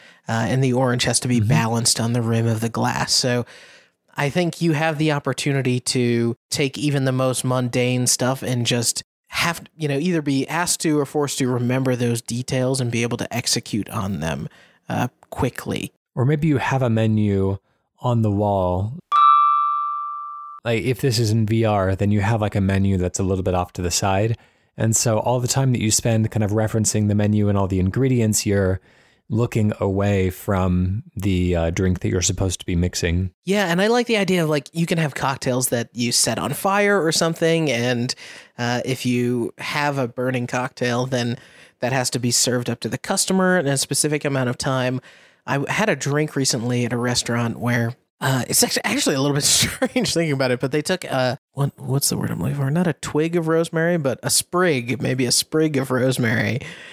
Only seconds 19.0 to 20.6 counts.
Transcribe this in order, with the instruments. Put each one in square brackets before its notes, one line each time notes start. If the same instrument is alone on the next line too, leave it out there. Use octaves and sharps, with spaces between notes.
[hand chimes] D6 E6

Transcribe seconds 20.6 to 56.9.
Like if this is in VR, then you have like a menu that's a little bit off to the side. And so all the time that you spend kind of referencing the menu and all the ingredients, you're looking away from the uh, drink that you're supposed to be mixing. Yeah, and I like the idea of like you can have cocktails that you set on fire or something, and uh, if you have a burning cocktail, then that has to be served up to the customer in a specific amount of time. I had a drink recently at a restaurant where uh, it's actually a little bit strange thinking about it, but they took a what what's the word I'm looking for? Not a twig of rosemary, but a sprig, maybe a sprig of rosemary,